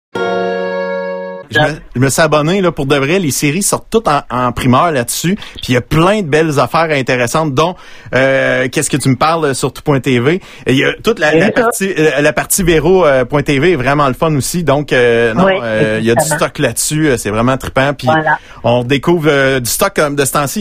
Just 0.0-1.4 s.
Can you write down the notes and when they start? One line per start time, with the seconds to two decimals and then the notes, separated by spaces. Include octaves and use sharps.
0.15 F#3 F#4 A#4 C#5 F5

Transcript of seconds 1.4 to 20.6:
que Je me, je me suis abonné là, pour de vrai. Les séries sortent toutes en, en primeur là-dessus. Puis il y a plein de belles affaires intéressantes, dont euh, qu'est-ce que tu me parles sur tout.tv. Il y a toute la, partie euh, la partie Véro.tv est vraiment le fun aussi. Donc euh, non, Oui, euh, il y a du stock là-dessus. Euh, C'est vraiment trippant. Puis Voilà. on découvre euh, du stock comme de ce temps-ci.